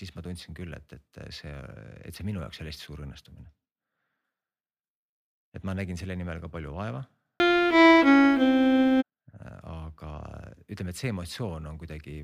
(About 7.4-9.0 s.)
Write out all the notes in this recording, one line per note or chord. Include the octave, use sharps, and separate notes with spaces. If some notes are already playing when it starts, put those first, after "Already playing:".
Already playing: F4
E4
C#4
C4